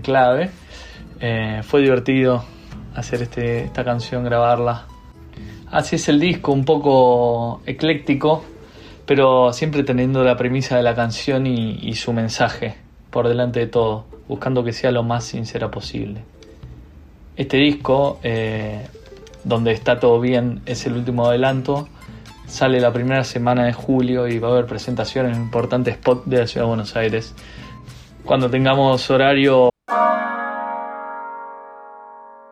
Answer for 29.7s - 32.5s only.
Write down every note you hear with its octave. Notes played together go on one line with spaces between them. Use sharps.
G#3 A#3 C#4 F#5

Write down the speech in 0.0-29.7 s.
clave. Eh, fue divertido hacer este, esta canción, grabarla. Así es el disco, un poco ecléctico, pero siempre teniendo la premisa de la canción y, su mensaje por delante de todo, buscando que sea lo más sincera posible. Este disco, eh, donde está todo bien, es el último adelanto. Sale la primera semana de julio y va a haber presentaciones en importantes spots de la ciudad de Buenos Aires. Cuando tengamos horario